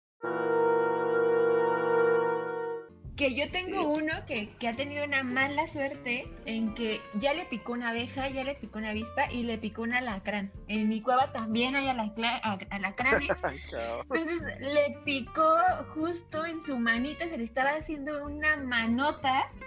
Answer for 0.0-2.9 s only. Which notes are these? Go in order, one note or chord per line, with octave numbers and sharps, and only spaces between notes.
A#2 E3 F#4 A#4